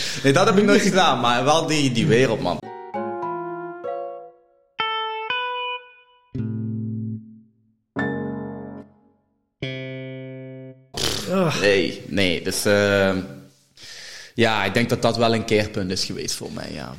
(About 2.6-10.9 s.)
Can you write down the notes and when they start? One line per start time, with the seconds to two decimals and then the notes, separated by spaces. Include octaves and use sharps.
2.63 F#4 G4 A#4
2.94 A2 G#3 F4 C#5 G#5
3.22 E3 B5
3.84 B4 C#5 F5
4.80 A4
5.30 B4
6.35 A2 C3
7.96 F#1 G#3 A#3 A6
9.62 C3